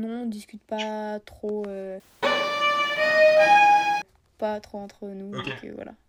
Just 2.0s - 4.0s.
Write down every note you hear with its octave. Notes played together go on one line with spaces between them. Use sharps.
D5
D#5
G#5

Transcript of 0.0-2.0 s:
non, on discute pas trop,